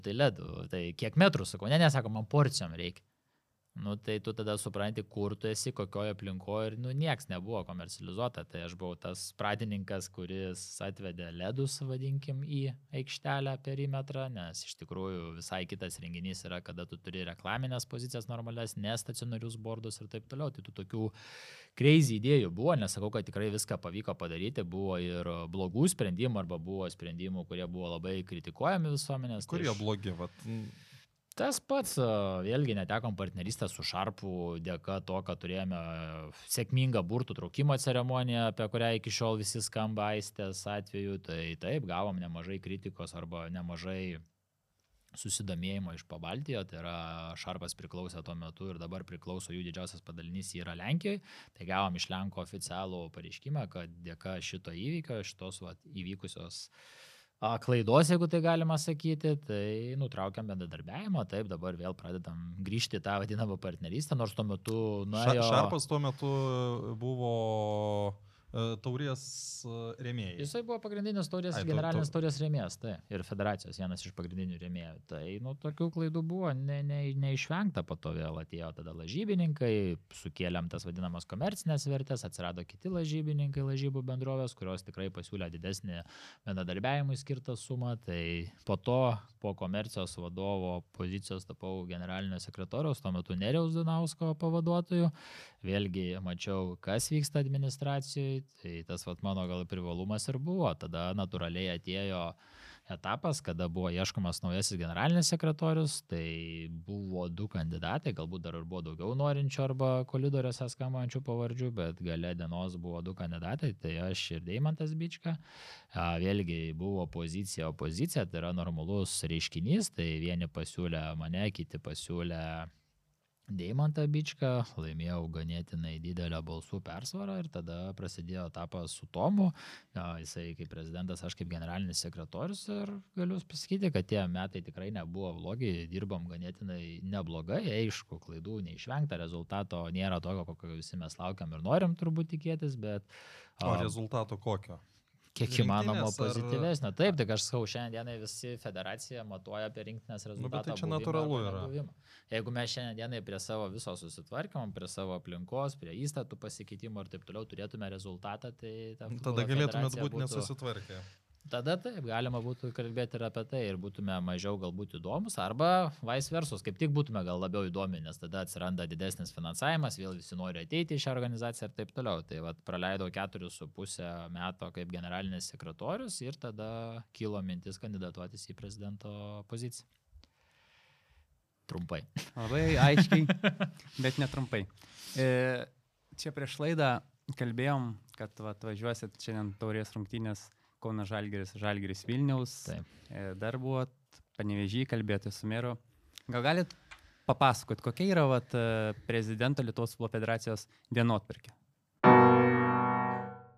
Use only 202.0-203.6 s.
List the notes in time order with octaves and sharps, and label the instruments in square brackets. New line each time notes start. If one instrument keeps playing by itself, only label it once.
[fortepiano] G2 B2 A#3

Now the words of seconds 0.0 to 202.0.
tai ledų. Tai kiek metrų, sakau, ne, nesako, man porcijom reikia. Nu, tai tu tada supranti, kur tu esi, kokioje aplinkoje ir, nu, nieks nebuvo komercializuota. Tai aš buvau tas pradininkas, kuris atvedė ledus, vadinkim, į aikštelę perimetrą, nes iš tikrųjų visai kitas renginys yra, kada tu turi reklaminės pozicijas normales, nestacionarius bordus ir taip toliau. Tai tų tokių crazy idėjų buvo, nesakau, kad tikrai viską pavyko padaryti, buvo ir blogų sprendimų arba buvo sprendimų, kurie buvo labai kritikuojami visuomenės. Kurie tai iš... blogi, vat. Tas pats, vėlgi netekom partnerystę su Šarpu dėka to, kad turėjome sėkmingą burtų traukimo ceremoniją, apie kurią iki šiol visi skamba aistės atveju. Tai taip, gavom nemažai kritikos arba nemažai susidomėjimo iš Pabaltijo, tai yra Šarpas priklausė tuo metu ir dabar priklauso jų didžiausias padalinys yra Lenkijoje. Tai gavom iš Lenko oficialų pareiškimą, kad dėka šito įvykio, šitos vat, įvykusios uh, klaidos, jeigu tai galima sakyti, tai nutraukiam bendradarbiavimą, taip dabar vėl pradedam grįžti tą vadinamą partnerystę, nors tuo metu... Nuėjo... Šarpas tuo metu buvo taurės e, rėmėjai. Jisai buvo pagrindinis taurės, Ai, generalinis tu- taurės rėmėjas, tai ir federacijos vienas iš pagrindinių rėmėjų. Tai, nu, tokių klaidų buvo ne, ne, neišvengta, po to vėl atėjo tada lažybininkai, sukėlėm tas vadinamas komercinės vertės, atsirado kiti lažybininkai, lažybų bendrovės, kurios tikrai pasiūlė didesnį bendradarbiavimui skirtą sumą. Tai po to, po komercijos vadovo pozicijos tapau generalinio sekretoriaus, tuo metu Neriaus Dunausko pavaduotoju. Vėlgi mačiau, kas vyksta administracijoje, tai tas vat, mano gal privalumas ir buvo. Tada natūraliai atėjo etapas, kada buvo ieškomas naujasis generalinis sekretorius, tai buvo du kandidatai, galbūt dar ir buvo daugiau norinčių arba kolidoriuose skambančių pavardžių, bet gale dienos buvo du kandidatai, tai aš ir Deimantas Bička. Vėlgi buvo pozicija, opozicija, tai yra normalus reiškinys, tai vieni pasiūlė mane, kiti pasiūlė Deimantą Bičką, laimėjau ganėtinai didelę balsų persvarą ir tada prasidėjo etapas su Tomu, jisai kaip prezidentas, aš kaip generalinis sekretorius ir galiu pasakyti, kad tie metai tikrai nebuvo blogi, dirbom ganėtinai neblogai, aišku, klaidų neišvengta, rezultato nėra tokio, kokio visi mes laukiam ir norim turbūt tikėtis, bet O rezultato kokio? Kiek įmanoma rinktinės ar-. Taip, tik aš sakau, šiandienai visi federacija matuoja apie rinktinės rezultatą. Nu, bet tai čia buvimą natūralu yra. nebuvimą. Jeigu mes šiandienai prie savo viso susitvarkymo, prie savo aplinkos, prie įstatų pasikeitimo ir taip toliau turėtume rezultatą, tai ta Tada galėtumėt būti nesusitvarkę. Tada taip, galima būtų kalbėti ir apie tai ir būtume mažiau galbūt įdomus, arba vice versus, kaip tik būtume gal labiau įdomi, nes tada atsiranda didesnis finansavimas, vėl visi nori ateiti į šią organizaciją ir taip toliau. Tai vad praleidau keturis su pusę metų kaip generalinis sekretorius ir tada kilo mintis kandidatuotis į prezidento poziciją. Trumpai. Labai aiškiai, bet netrumpai. E, čia prieš laidą kalbėjom, kad va, atvažiuosit šiandien taurės rungtynės Kauna Žalgeris, Žalgeris Vilniaus. Taip. E, dar buvot panevežį kalbėti su meru. Gal galit papasakot, kokia yra vat, e, prezidento Lietuvos futbolo federacijos dienotvarkė?